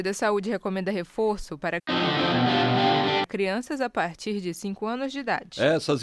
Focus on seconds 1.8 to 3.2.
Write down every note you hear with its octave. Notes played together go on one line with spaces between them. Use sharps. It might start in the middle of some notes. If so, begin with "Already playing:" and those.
F3 C4 D#4
D3
F3 C4 D#4
B2
G3 D4 F4
B2
G3 D4 F4
D3
G3 D4